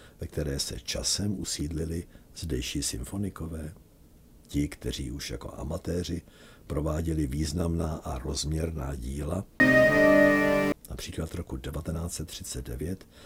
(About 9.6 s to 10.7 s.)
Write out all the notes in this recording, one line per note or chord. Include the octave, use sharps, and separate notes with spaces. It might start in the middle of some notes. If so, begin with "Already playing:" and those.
Already playing: D2 C3 G3 C4 D#4 D#5
D3 G3 D4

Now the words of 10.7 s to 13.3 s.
například roku 1939